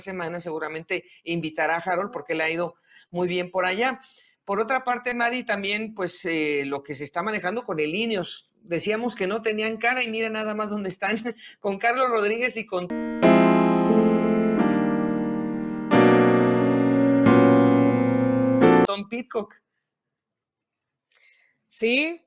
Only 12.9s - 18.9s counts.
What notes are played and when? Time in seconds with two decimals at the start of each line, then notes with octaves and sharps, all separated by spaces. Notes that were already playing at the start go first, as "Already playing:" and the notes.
Already playing: A#3 D#4
13.23 F3 G#3 C4 E4
13.90 A3
14.23 A3
14.57 D#3 G3 A#3 D4
15.91 B2 F#3 A#3 C4 D4
16.59 C#4
17.26 A#2 F#3 B3
17.94 C4
18.61 F3 A#3 D4 F#4 A4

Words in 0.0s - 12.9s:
semana seguramente invitará a Harold porque le ha ido muy bien por allá. Por otra parte, Mari, también pues eh, lo que se está manejando con el Ineos. Decíamos que no tenían cara y mira nada más dónde están, con Carlos Rodríguez y con